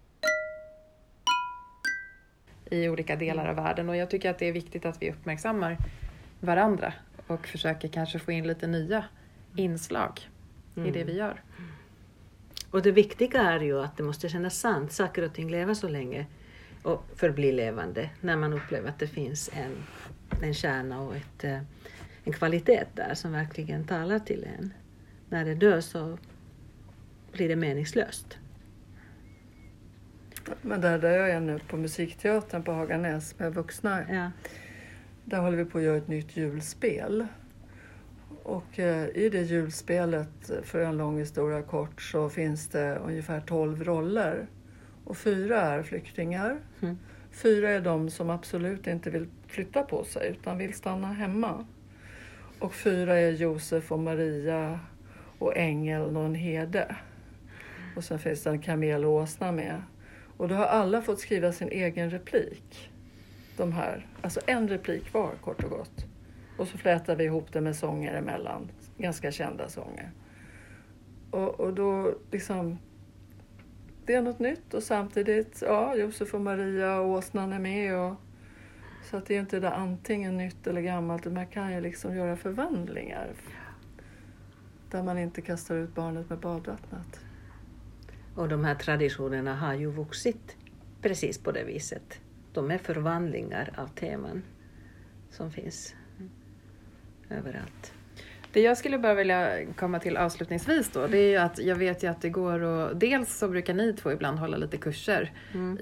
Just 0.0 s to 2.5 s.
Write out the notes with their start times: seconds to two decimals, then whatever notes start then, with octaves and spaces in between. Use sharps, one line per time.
0.23 D#5 F6 B6
1.27 B5 F6 D#7
1.85 G6 B6